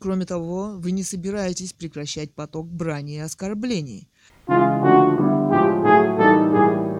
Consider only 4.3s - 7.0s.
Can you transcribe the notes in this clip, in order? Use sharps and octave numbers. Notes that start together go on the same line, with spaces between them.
C#3 E3 G#3 F4
D3 F3 A3 D4 F#4
D3 G3 B3 E4
A2 F3 G#3 G4
A2 F#3 A3 G#4
A2 E3 G3 A#3 D#4 A4
A2 E3 G3 A#3 G#4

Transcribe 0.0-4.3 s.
Кроме того, вы не собираетесь прекращать поток брани и оскорблений.